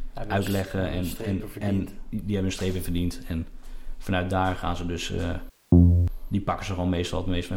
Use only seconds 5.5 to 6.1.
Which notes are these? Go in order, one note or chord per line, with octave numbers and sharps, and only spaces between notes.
F2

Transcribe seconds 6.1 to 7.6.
die pakken ze gewoon meestal het meest van.